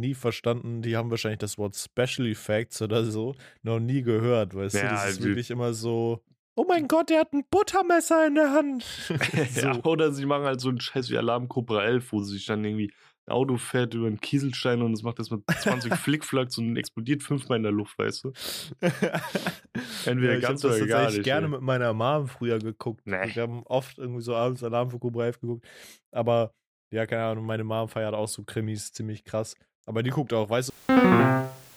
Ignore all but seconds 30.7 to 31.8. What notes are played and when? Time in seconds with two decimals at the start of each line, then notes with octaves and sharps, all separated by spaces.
30.89 C4
30.97 B3
31.04 F#3
31.12 A#2
31.19 C3